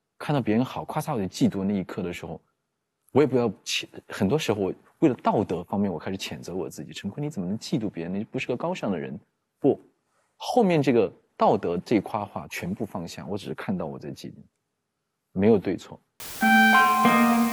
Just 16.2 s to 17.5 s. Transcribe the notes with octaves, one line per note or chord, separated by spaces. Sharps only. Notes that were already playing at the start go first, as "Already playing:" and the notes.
A3 G5
F#5 C6
A#3 D#5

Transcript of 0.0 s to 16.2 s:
看到别人好，夸嚓我就嫉妒那一刻的时候，我也不要谴，很多时候我为了道德方面，我开始谴责我自己。陈坤，你怎么能嫉妒别人？你不是个高尚的人。不，后面这个道德这夸话全部放下，我只是看到我在嫉妒，没有对错，